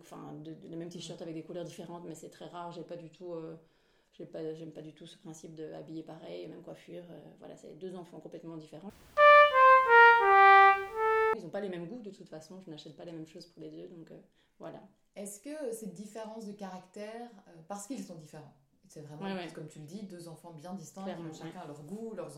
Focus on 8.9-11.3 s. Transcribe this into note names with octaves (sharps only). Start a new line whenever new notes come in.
D5
C5
A#4
G4
A4